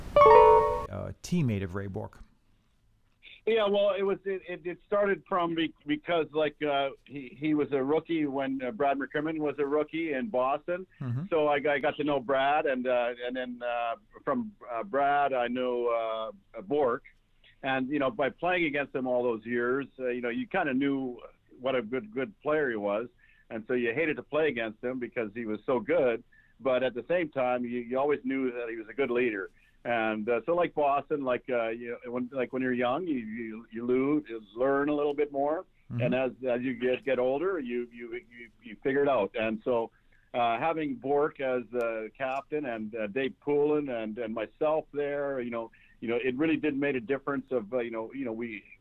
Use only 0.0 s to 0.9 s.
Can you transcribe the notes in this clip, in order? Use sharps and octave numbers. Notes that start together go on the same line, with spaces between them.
A4 B4 D5 A#5 C#6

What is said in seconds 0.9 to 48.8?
uh, teammate of Ray Bourque? Yeah, well, it was it, it, started from be, because like uh, he he was a rookie when uh, Brad McCrimmon was a rookie in Boston, so I, got- I got to know Brad, and uh, and then uh, from uh, Brad I knew uh, Bourque, and you know by playing against him all those years, uh, you know you kind of knew what a good good player he was, and so you hated to play against him because he was so good, but at the same time you, you always knew that he was a good leader. And uh, so, like Boston, like uh, you know, when like when you're young, you you, you lose, you learn a little bit more, and as as you get get older, you you you, you figure it out. And so, uh, having Bourque as uh, captain and uh, Dave Poulin and and myself there, you know, you know, it really did make a difference. Of uh, you know, you know, we